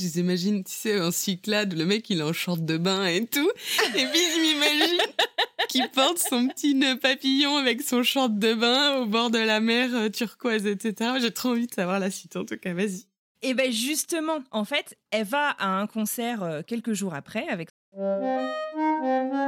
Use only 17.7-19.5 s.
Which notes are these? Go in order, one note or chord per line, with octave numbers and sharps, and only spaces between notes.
G3
C4
D#5
D#4
C4
C#4